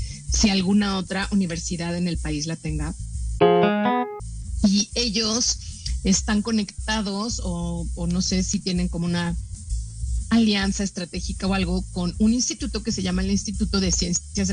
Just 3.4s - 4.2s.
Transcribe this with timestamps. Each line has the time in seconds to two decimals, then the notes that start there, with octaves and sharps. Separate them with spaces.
3.41 F3 G#4
3.63 G#3
3.85 B3